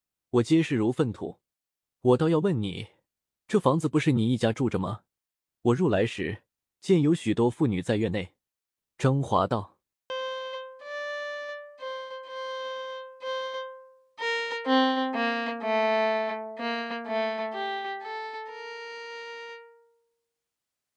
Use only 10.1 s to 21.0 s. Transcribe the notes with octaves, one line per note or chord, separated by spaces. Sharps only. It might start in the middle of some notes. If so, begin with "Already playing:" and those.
Already playing: C5
D5
C5
C5
C5
A#4
C4
A#3
A3
A#3
A3
G4
A4
A#4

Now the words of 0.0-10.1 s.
我皆视如粪土。我倒要问你，这房子不是你一家住着吗？我入来时见有许多妇女在院内。”张华道